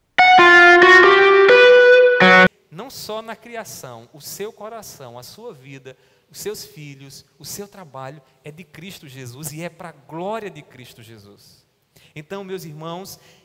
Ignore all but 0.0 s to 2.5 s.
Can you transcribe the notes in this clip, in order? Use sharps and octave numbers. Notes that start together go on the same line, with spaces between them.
F#5
F4
F#4
G4
B4
F#3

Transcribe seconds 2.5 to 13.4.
não só na criação, o seu coração, a sua vida, os seus filhos, o seu trabalho é de Cristo Jesus e é para a glória de Cristo Jesus. Então, meus irmãos,